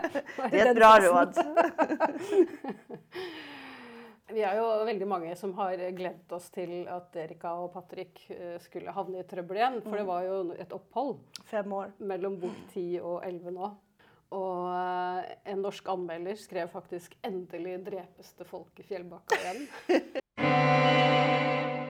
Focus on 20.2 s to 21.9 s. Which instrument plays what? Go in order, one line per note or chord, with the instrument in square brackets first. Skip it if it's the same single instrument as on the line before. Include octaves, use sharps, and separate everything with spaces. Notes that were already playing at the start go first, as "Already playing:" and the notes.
[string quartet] D3 B3 C4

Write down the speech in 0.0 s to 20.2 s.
det är ett bra råd. vi är ju väldigt många som har glätt oss till att Erika och Patrik eh, skulle hamna i trubbel igen. För mm. det var ju ett uppehåll. Fem år. Mellan bok 10 och 11 nu. Och eh, en norsk anmeldare skrev faktiskt äntligen drepes det folk i Fjällbacka igen.